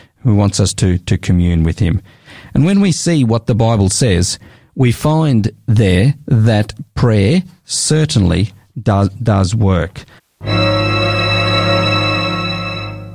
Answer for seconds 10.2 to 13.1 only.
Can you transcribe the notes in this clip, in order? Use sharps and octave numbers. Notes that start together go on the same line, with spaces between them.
G#1 D#3 F3 C#5 E6